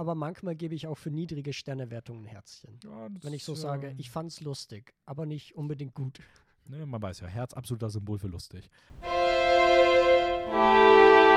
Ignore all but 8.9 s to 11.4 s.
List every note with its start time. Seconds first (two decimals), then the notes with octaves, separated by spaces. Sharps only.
9.06 F4 C5 E5
10.51 A3 E4 G4